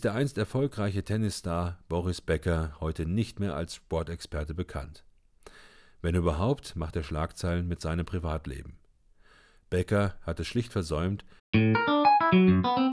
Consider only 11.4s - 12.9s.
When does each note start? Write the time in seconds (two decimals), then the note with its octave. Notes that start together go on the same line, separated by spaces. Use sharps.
11.54 A2
11.75 A#4
11.88 D4
12.05 G#5
12.21 E4
12.32 F#3
12.48 F#2
12.64 B3
12.77 C4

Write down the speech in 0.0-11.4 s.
der einst erfolgreiche Tennisstar Boris Becker heute nicht mehr als Sportexperte bekannt. Wenn überhaupt, macht er Schlagzeilen mit seinem Privatleben. Becker hat es schlicht versäumt,